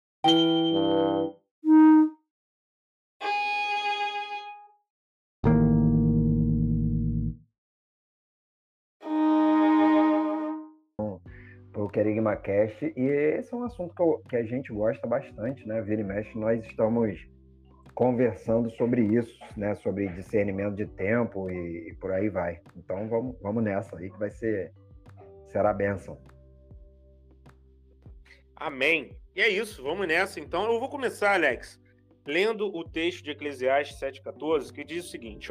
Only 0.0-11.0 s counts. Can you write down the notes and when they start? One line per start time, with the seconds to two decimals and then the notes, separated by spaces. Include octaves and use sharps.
0.24 E3 A#4 B4 G5 G7
0.73 G2
1.65 D#4
3.22 G#4
5.44 A1 D#3 A#3
9.07 G#3 D#4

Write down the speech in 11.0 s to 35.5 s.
um o Querigma Cast. E esse é um assunto que, eu, que, a gente gosta bastante, né? Vira e mexe, nós estamos conversando sobre isso, né? Sobre discernimento de tempo e, e, por aí vai. Então vamos, vamos nessa aí que vai ser será bênção. Amém. E é isso, vamos nessa. Então eu vou começar, Alex, lendo o texto de Eclesiastes 7,14, que diz o seguinte: